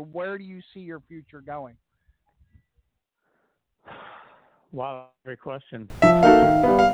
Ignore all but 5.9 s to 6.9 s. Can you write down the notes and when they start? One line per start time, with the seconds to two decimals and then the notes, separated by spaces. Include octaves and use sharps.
6.02 F3 E5
6.23 A#3 D#4 F#4 A4 F5
6.42 D#3
6.63 G3 B3
6.79 F5